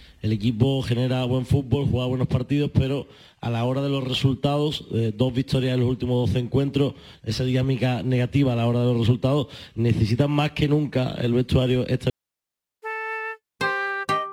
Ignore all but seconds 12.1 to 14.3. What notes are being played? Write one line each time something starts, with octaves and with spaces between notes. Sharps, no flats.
A4
G4 C5
G4 D#5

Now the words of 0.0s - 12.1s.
el equipo genera buen fútbol, juega buenos partidos, pero a la hora de los resultados, eh, dos victorias en los últimos 12 encuentros, esa dinámica negativa a la hora de los resultados, necesitan más que nunca el vestuario esta